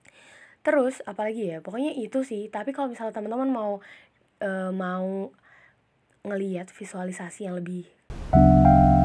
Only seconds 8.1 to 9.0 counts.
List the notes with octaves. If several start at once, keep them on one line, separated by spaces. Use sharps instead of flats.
D2 C#3 F#3 B3 D4 E5 F#5
F5 G5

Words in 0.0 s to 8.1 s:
Terus apalagi ya pokoknya itu sih. Tapi kalau misalnya teman-teman mau e, mau ngeliat visualisasi yang lebih